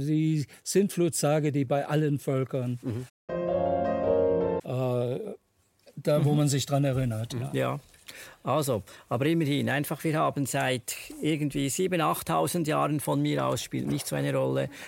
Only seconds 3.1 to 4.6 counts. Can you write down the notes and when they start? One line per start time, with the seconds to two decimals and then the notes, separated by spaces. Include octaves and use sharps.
3.29 F3 C5 D#5
3.47 C#5 F5
3.53 F#2
3.66 C#5 F5
3.79 A3
3.84 C5 D#5
4.03 F#2 A#4 C#5
4.29 F3
4.41 A4 C5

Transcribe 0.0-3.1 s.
die Sintflutsage, die bei allen Völkern, mhm.